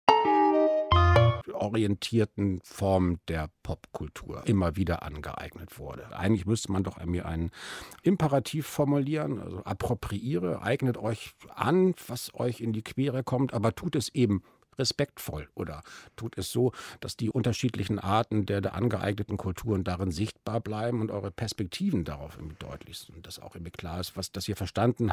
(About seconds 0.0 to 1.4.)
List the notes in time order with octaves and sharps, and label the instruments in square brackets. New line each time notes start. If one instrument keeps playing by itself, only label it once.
[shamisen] A4 [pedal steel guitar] A#5
[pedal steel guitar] D#4 G4 [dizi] G#5
[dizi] D#5
[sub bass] F2 [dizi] F4 [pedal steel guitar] C6 D#6
[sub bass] A#2 [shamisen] D5 [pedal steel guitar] C#6